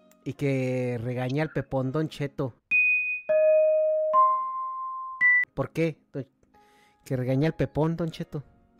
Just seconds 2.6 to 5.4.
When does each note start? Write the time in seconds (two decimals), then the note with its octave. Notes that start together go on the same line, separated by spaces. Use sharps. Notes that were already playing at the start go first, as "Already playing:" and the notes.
2.71 D#7
3.29 D#5
4.13 C6
5.21 B6